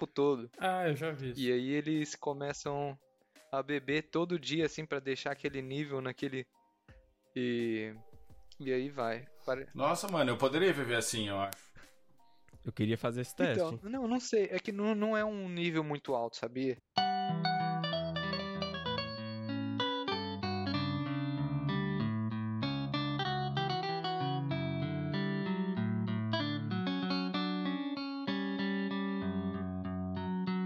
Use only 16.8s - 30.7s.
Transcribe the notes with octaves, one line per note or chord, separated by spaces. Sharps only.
G3 F#5
E3
F#5
E3
D5
E2 E5
D5
G3
C#5
D5
E2
D5
C#5
A2 B4
C#5
A2
C#4
C#4 B4
G4
G2 A4
G2 F#4
C#4
C#3 D4
C#3
D2
G3
A2
A2
C#2 C#4
C#2 D4
G4
C#2 F#4
E3 G4
F#4
G4
E3
F#4
C#3
F#2 E4
D3
G3
F#3
A2
A2
E4
D3 D4
F#3
C#4
F#3
C#4
F#3 D4
C#4
C#4
G3 C#4
G3
G3
F#2
F#2
F#2
F#3
F#3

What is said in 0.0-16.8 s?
todo. Ah, eu já vi isso. E aí eles começam a beber todo dia, assim, pra deixar aquele nível naquele. E. E aí vai. Pare- Nossa, mano, eu poderia viver assim, eu acho. Eu queria fazer esse teste. Então, não, não sei. É que não, não é um nível muito alto, sabia?